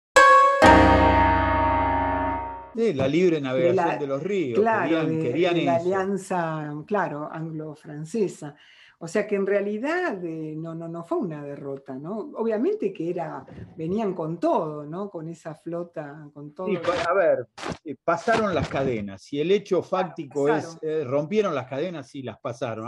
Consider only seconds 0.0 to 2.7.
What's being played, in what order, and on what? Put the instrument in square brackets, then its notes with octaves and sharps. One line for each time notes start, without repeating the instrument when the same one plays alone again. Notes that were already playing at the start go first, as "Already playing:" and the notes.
[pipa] C5 C#5
[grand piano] C2 F#2 D#4 [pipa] C4 A#4